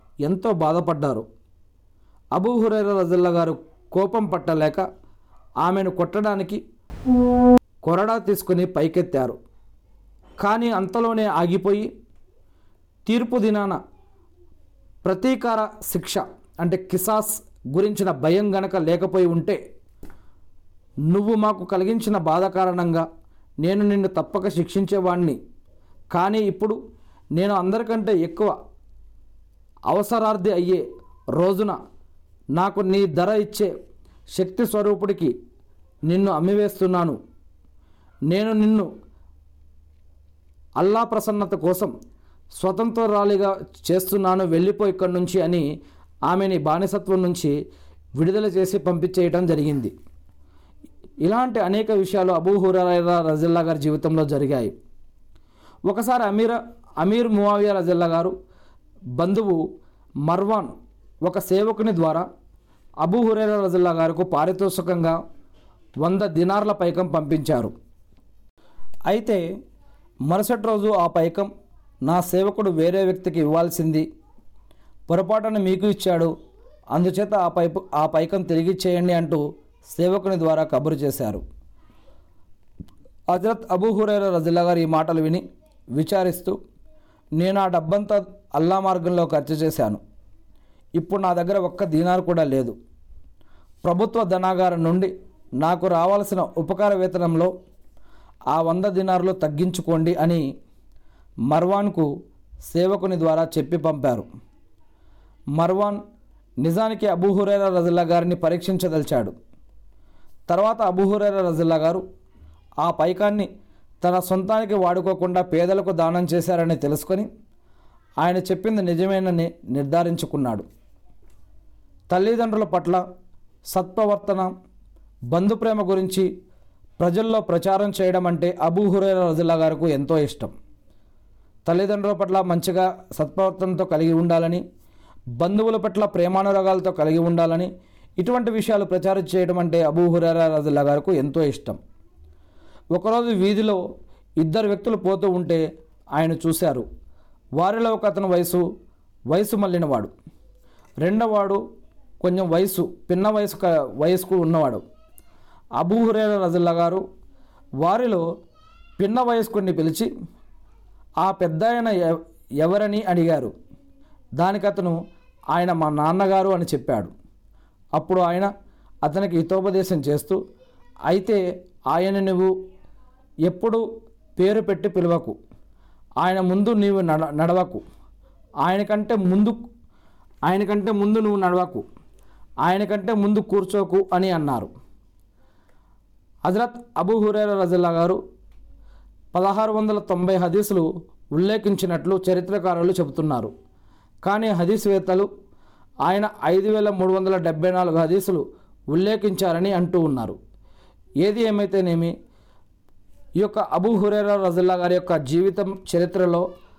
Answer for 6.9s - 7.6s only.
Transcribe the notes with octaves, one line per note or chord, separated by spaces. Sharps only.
B3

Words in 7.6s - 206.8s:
కొరడా తీసుకుని పైకెత్తారు. కానీ అంతలోనే ఆగిపోయి తీర్పు దినాన ప్రతీకార శిక్ష అంటే కిసాస్ గురించిన భయం గనక లేకపోయి ఉంటే నువ్వు మాకు కలిగించిన బాధ కారణంగా నేను నిన్ను తప్పక శిక్షించేవాణ్ణి. కానీ ఇప్పుడు నేను అందరికంటే ఎక్కువ అవసరార్థి అయ్యే రోజున నాకు నీ ధర ఇచ్చే శక్తి స్వరూపుడికి నిన్ను అమ్మివేస్తున్నాను. నేను నిన్ను అల్లా ప్రసన్నత కోసం స్వతంత్రాలిగా చేస్తున్నాను వెళ్ళిపో ఇక్కడి నుంచి అని ఆమెని బానిసత్వం నుంచి విడుదల చేసి పంపించేయటం జరిగింది. ఇలాంటి అనేక విషయాలు అబూ హురైరా రజిల్లా గారి జీవితంలో జరిగాయి. ఒకసారి అమీర్ అమీర్ మువావియా రజిల్లా గారు బంధువు మర్వాన్ ఒక సేవకుని ద్వారా అబూ హురైరా రజిల్లా గారికి పారితోషికంగా వంద దినార్ల పైకం పంపించారు. అయితే మరుసటి రోజు ఆ పైకం నా సేవకుడు వేరే వ్యక్తికి ఇవ్వాల్సింది పొరపాటున మీకు ఇచ్చాడు అందుచేత ఆ పైపు ఆ పైకం తిరిగి చేయండి అంటూ సేవకుని ద్వారా కబురు చేశారు. హజరత్ అబూహురైర రజిల్లా గారు ఈ మాటలు విని విచారిస్తూ నేను ఆ డబ్బంతా అల్లా మార్గంలో ఖర్చు చేశాను. ఇప్పుడు నా దగ్గర ఒక్క దీనారు కూడా లేదు. ప్రభుత్వ ధనాగారం నుండి నాకు రావాల్సిన ఉపకార వేతనంలో ఆ వంద దినార్లు తగ్గించుకోండి అని మర్వాన్కు సేవకుని ద్వారా చెప్పి పంపారు. మర్వాన్ నిజానికి అబూ హురైరా రజిల్లా గారిని పరీక్షించదలిచాడు. తర్వాత అబుహురేర రజిల్లా గారు ఆ పైకాన్ని తన సొంతానికి వాడుకోకుండా పేదలకు దానం చేశారని తెలుసుకొని ఆయన చెప్పింది నిజమేనని నిర్ధారించుకున్నాడు. తల్లిదండ్రుల పట్ల సత్ప్రవర్తన బంధుప్రేమ గురించి ప్రజల్లో ప్రచారం చేయడం అంటే అబూ రజిల్లా గారికి ఎంతో ఇష్టం. తల్లిదండ్రుల పట్ల మంచిగా సత్ప్రవర్తనతో కలిగి ఉండాలని బంధువుల పట్ల ప్రేమానురాగాలతో కలిగి ఉండాలని ఇటువంటి విషయాలు ప్రచారం చేయడం అంటే అబూ హురైరా రజుల్లా గారికి ఎంతో ఇష్టం. ఒకరోజు వీధిలో ఇద్దరు వ్యక్తులు పోతూ ఉంటే ఆయన చూశారు. వారిలో ఒక అతని వయసు వయసు మళ్ళినవాడు. రెండవవాడు కొంచెం వయసు పిన్న వయసు వయసుకు ఉన్నవాడు. అబూహురేరా రజుల్లా గారు వారిలో పిన్న వయస్కుడిని పిలిచి ఆ పెద్ద ఎవరని అడిగారు. దానికి అతను ఆయన మా నాన్నగారు అని చెప్పాడు. అప్పుడు ఆయన అతనికి హితోపదేశం చేస్తూ అయితే ఆయన నువ్వు ఎప్పుడు పేరు పెట్టి పిలవకు. ఆయన ముందు నీవు నడ నడవకు. ఆయనకంటే ముందు ఆయనకంటే ముందు నువ్వు నడవకు. ఆయనకంటే ముందు కూర్చోకు అని అన్నారు. హజరత్ అబూ హురేర రజల్లా గారు పదహారు వందల తొంభై హదీసులు ఉల్లేఖించినట్లు చరిత్రకారులు చెబుతున్నారు. కానీ హదీస్వేత్తలు ఆయన ఐదు వేల మూడు వందల డెబ్బై నాలుగు హదీసులు ఉల్లేఖించారని అంటూ ఉన్నారు. ఏది ఏమైతేనేమి ఈ యొక్క అబూ హురేరా రజల్లా గారి యొక్క జీవితం చరిత్రలో